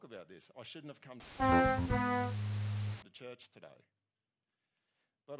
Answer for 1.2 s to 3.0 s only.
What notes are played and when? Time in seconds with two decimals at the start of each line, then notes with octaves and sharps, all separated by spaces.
1.40 G#2 C4
1.48 E2
1.52 F2
1.64 G#2
1.77 F2
1.90 G#2 B3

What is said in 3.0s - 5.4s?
to church today. But